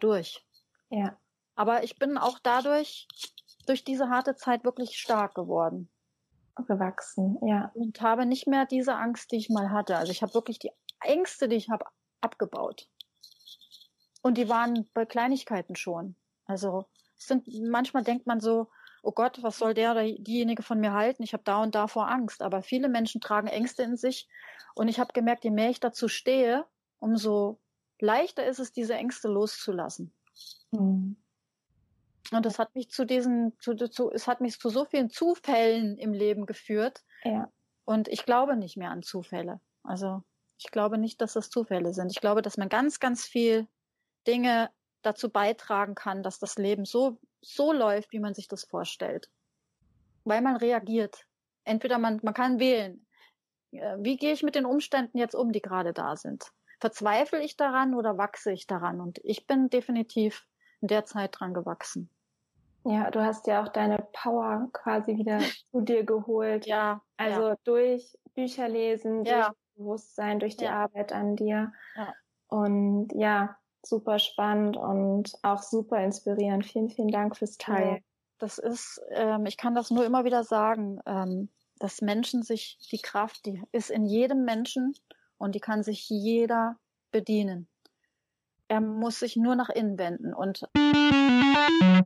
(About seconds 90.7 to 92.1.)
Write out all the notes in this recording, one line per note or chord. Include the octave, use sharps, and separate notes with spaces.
D4
D4
C#4
B3
C#4
D4
E4
F#3